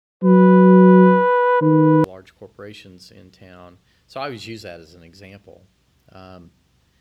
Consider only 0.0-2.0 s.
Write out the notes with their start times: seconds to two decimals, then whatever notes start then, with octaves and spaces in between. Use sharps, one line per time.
0.24 F#3 B4
1.61 D#3 B4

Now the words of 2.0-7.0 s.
large corporations in town. So I always use that as an example. Um,